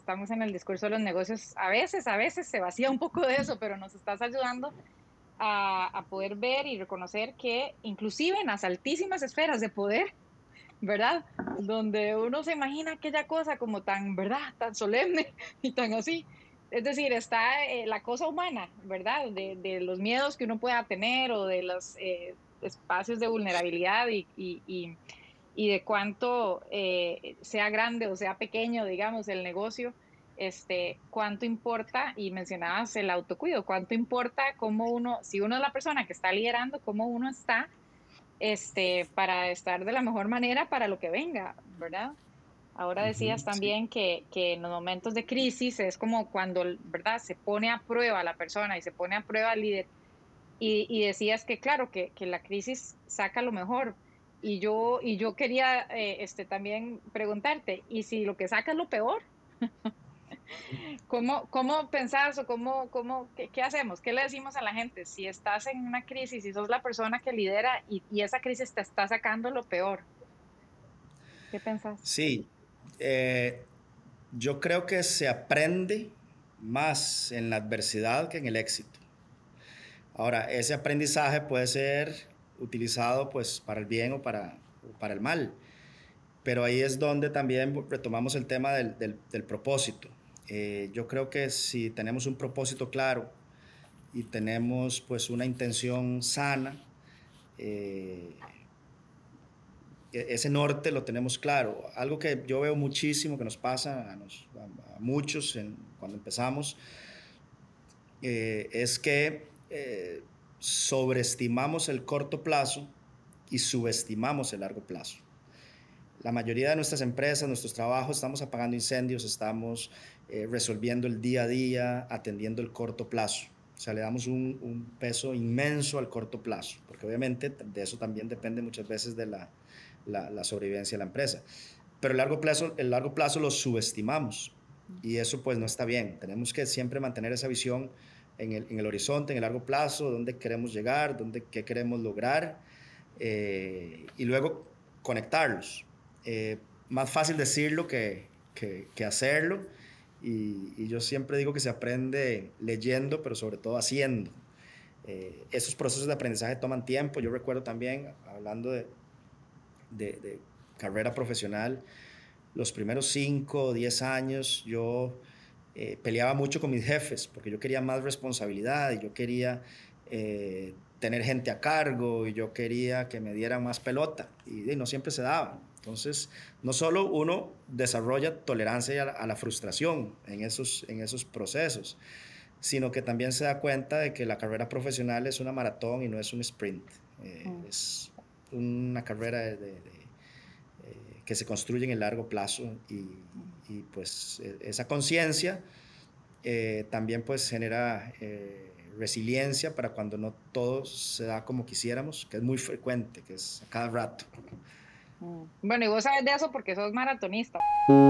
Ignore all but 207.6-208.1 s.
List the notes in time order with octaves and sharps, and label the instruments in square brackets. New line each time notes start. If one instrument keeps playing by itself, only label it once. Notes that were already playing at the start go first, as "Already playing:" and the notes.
Already playing: [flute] G#5
[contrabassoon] C#3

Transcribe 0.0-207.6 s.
estamos en el discurso de los negocios, a veces, a veces se vacía un poco de eso, pero nos estás ayudando a, poder ver y reconocer que inclusive en las altísimas esferas de poder, ¿verdad? Donde uno se imagina aquella cosa como tan, ¿verdad? Tan solemne y tan así. Es decir, está eh, la cosa humana, ¿verdad? De, los miedos que uno pueda tener o de los eh, espacios de vulnerabilidad y, y, y, de cuánto eh, sea grande o sea pequeño, digamos, el negocio este, cuánto importa, y mencionabas el autocuido, cuánto importa cómo uno, si uno es la persona que está liderando, cómo uno está este, para estar de la mejor manera para lo que venga, ¿verdad? Ahora decías también que, que, en los momentos de crisis es como cuando, ¿verdad? Se pone a prueba la persona y se pone a prueba el líder. Y, y decías que, claro, que, que, la crisis saca lo mejor. Y yo, y yo quería eh, este, también preguntarte, ¿y si lo que saca es lo peor? ¿Cómo, cómo pensás o cómo, cómo qué, hacemos? ¿Qué le decimos a la gente? Si estás en una crisis y sos la persona que lidera y, esa crisis te está sacando lo peor, ¿qué pensás? Sí, eh, yo creo que se aprende más en la adversidad que en el éxito. Ahora, ese aprendizaje puede ser utilizado pues para el bien o para, para el mal, pero ahí es donde también retomamos el tema del, del propósito. Eh, yo creo que si tenemos un propósito claro y tenemos pues una intención sana, eh, ese norte lo tenemos claro. Algo que yo veo muchísimo que nos pasa a, muchos cuando empezamos eh, es que sobreestimamos el corto plazo y subestimamos el largo plazo. La mayoría de nuestras empresas, nuestros trabajos, estamos apagando incendios, estamos eh, resolviendo el día a día, atendiendo el corto plazo. O sea, le damos un, peso inmenso al corto plazo, porque obviamente de eso también depende muchas veces de la, la, sobrevivencia de la empresa. Pero el largo plazo, el largo plazo lo subestimamos. Y eso pues no está bien. Tenemos que siempre mantener esa visión en el, en el horizonte, en el largo plazo, dónde queremos llegar, dónde, qué queremos lograr, eh, y luego conectarlos. Eh, más fácil decirlo que, que, hacerlo, y, y, yo siempre digo que se aprende leyendo, pero sobre todo haciendo. Eh, esos procesos de aprendizaje toman tiempo. Yo recuerdo también, hablando de, de, de carrera profesional, los primeros 5 o 10 años yo eh, peleaba mucho con mis jefes porque yo quería más responsabilidad y yo quería eh, tener gente a cargo y yo quería que me dieran más pelota y, y, no siempre se daba. Entonces, no solo uno desarrolla tolerancia a la, frustración en esos, en esos procesos, sino que también se da cuenta de que la carrera profesional es una maratón y no es un sprint. Eh, mm. Es una carrera de, de, de eh, que se construye en el largo plazo y, y pues e, esa conciencia eh, también pues genera eh, resiliencia para cuando no todo se da como quisiéramos, que es muy frecuente, que es a cada rato. Mm. Bueno, y vos sabes de eso porque sos maratonista.